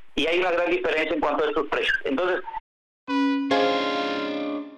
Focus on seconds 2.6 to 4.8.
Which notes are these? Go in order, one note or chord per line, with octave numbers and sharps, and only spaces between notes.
C#4 B4
D4 F4 G#4 C5 C#5 D#5 F5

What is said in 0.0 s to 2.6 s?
y hay una gran diferencia en cuanto a estos precios. Entonces,